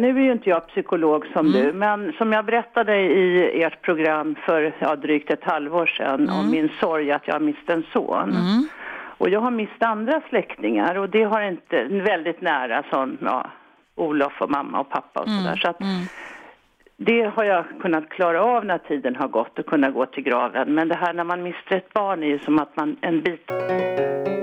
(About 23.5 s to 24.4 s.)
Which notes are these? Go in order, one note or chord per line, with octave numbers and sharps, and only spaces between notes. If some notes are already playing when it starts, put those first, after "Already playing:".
Already playing: B2 C#5
B4
F#3
B4
C#3
G3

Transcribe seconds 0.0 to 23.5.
Nu är ju inte jag psykolog som Mm. du, men som jag berättade i ert program för ja, drygt ett halvår sedan Mm. om min sorg att jag har mist en son. Och jag har mist andra släktingar och det har inte väldigt nära som ja, Olof och mamma och pappa och sådär. Så att det har jag kunnat klara av när tiden har gått och kunna gå till graven. Men det här när man mister ett barn är ju som att man, en bit